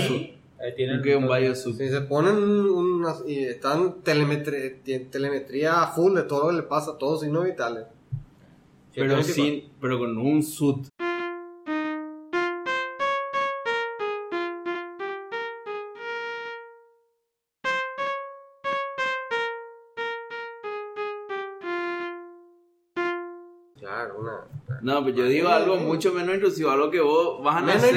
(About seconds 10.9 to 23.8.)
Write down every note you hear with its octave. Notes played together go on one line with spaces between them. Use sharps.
F4
D#4
F4
C5
C#5
C#5
A#4
G#4
F4
F4
G4
A#4
G#4
A#4
C5
C#5
C#5
C5
A#4
A#4
A#4
G#4
G#4
G4
F4
F4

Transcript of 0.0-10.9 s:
Sí, ahí tienen Que un biosub. Sí, se ponen unas. Y están telemetri- tien- telemetría full de todo lo que le pasa a todos signos vitales. Pero 124. sin, pero con un suit.